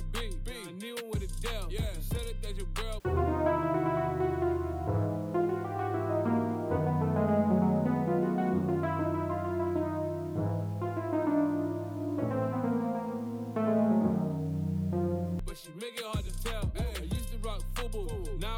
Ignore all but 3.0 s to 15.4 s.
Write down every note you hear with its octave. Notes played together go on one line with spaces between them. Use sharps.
E2 C3 D#3 F#4
F4
D#4
D#4
E4
D#4
E4
F#4
E4
F#4
F#4
F4
G#2 E3
F4
F#4
G4
G4
F#4
E4
D#4
A#3
F#2 D#3 B3
B3
A3
G#3
G#3
F#3
F#3
B3
F4
F#4
F#4
F#2 D#3 F#4
F4
E4
D#4
E4
F4
F4
E4
D#4
G#2 E3
F4
E4
D#4
D4
A2 E3 C#4
C4
C4
B3
A#3
A#3
A#3
A3
G#3
G#3
F#3
F#2 D#3
F3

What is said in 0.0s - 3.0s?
B. I knew him with a Adele. Yeah. She said it that's your girl,